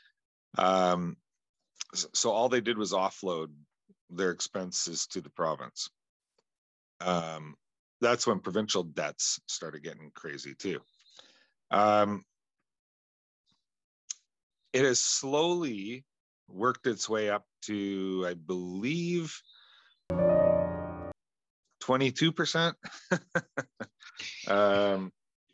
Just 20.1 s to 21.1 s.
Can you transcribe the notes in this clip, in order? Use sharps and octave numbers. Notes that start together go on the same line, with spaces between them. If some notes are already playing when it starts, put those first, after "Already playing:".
Already playing: F2 D3 F3 C#5
D5
D#5
D5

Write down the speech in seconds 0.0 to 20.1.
Um, so all they did was offload their expenses to the province. Um, that's when provincial debts started getting crazy too. Um, it has slowly worked its way up to, I believe,